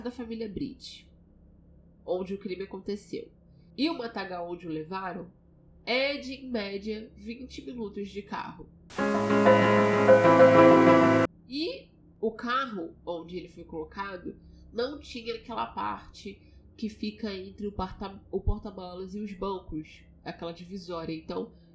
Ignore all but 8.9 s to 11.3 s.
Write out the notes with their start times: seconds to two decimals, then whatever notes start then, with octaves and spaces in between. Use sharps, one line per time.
8.98 G#3 C#4
9.14 A2
9.30 G#3 C#4
9.45 A2 C5 D#5
9.62 G#3 C#4
9.77 A2
9.93 G#3 C#4
10.08 A2 C5
10.24 E3 C4 E4
10.39 A2 C5
10.55 E3 C4 E4 G#4
10.71 A2 F#4
10.86 E3 C4 E4
11.03 A2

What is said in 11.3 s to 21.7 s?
E o carro onde ele foi colocado não tinha aquela parte que fica entre o porta-malas e os bancos, aquela divisória. Então,